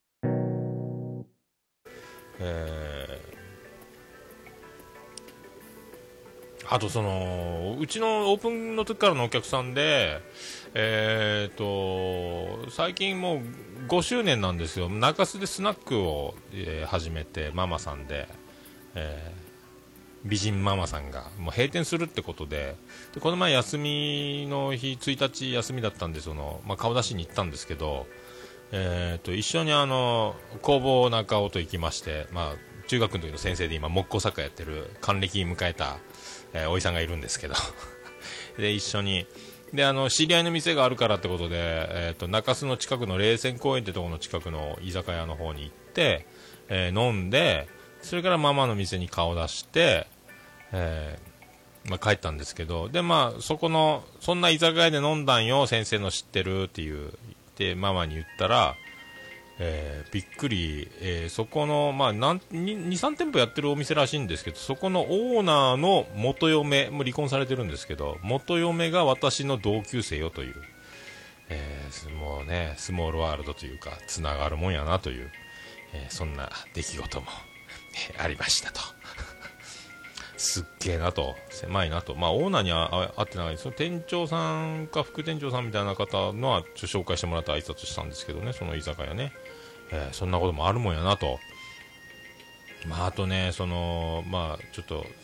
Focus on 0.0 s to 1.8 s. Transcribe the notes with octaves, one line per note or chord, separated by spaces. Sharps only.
B2 D#3 F#3